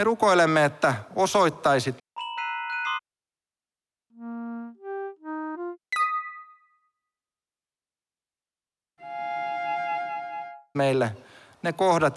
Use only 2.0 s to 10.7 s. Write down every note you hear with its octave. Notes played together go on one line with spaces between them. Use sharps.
A#5 B5 E7 F#7
A#5 E6 F#6 B6 C7 D#7
F#6 D#7
C6 D6 D#6 C7 E7
A#3
G4
D#4
F4
D#6 B6
F5 G#5